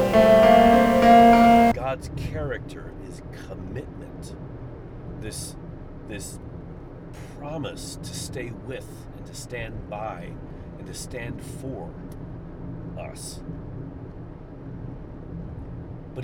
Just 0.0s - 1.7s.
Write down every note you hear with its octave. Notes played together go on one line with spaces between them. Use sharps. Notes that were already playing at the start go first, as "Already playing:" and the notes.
Already playing: A#2 G3 C4
A3
A#3
C4
A#3
A#3